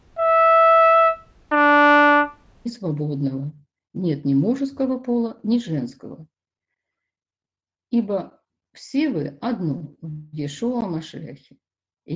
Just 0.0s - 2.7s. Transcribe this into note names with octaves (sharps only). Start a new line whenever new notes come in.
E5
D4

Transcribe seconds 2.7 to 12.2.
свободного, нет ни мужеского пола, ни женского. Ибо все вы одно в Иешуа Машехе. И